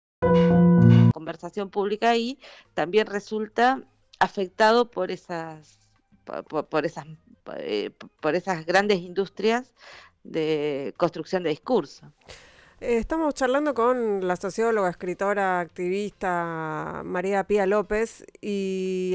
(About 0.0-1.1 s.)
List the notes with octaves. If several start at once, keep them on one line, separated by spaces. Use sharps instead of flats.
F3 B4
F3
A#2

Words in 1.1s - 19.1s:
conversación pública ahí también resulta afectado por esas por esas eh, por esas grandes industrias de construcción de discurso. Eh, estamos charlando con la socióloga, escritora, activista María Pía López y